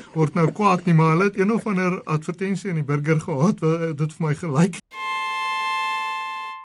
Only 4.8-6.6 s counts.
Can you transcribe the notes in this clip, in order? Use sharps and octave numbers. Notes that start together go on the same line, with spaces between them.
A5 C6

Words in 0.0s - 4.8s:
word nou kwaad nie maar hulle het een of ander advertensie in die burger gehad wat dit vir my gelyk